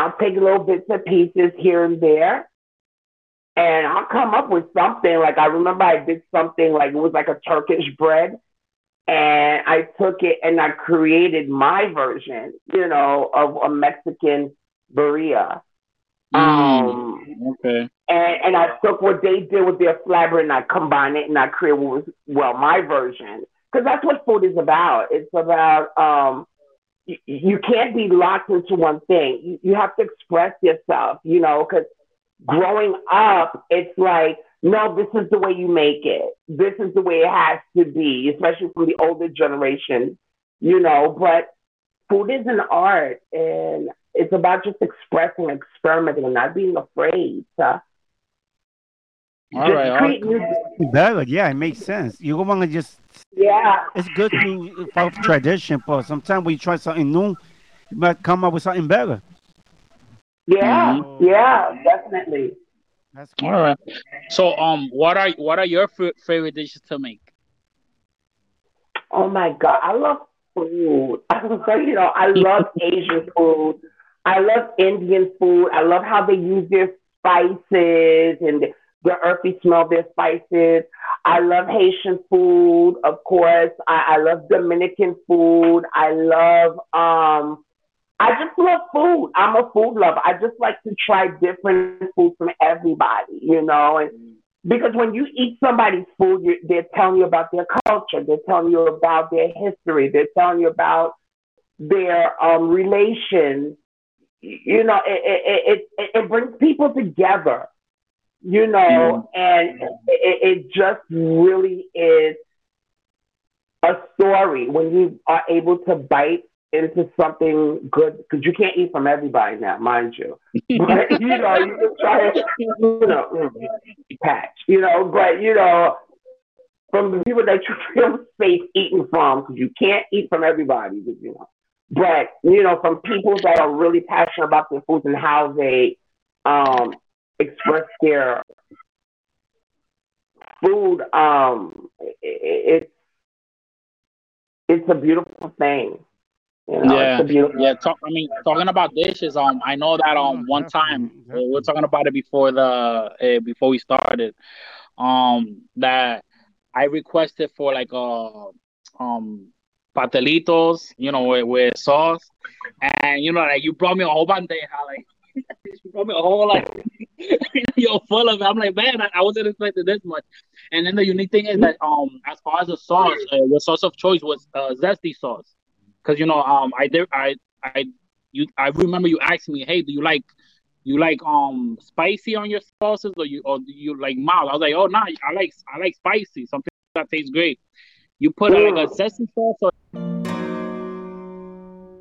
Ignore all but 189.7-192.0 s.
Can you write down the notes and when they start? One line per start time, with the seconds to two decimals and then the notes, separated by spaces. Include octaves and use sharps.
189.93 F3 A#3 D5
190.25 F#3 D#4 C6 D6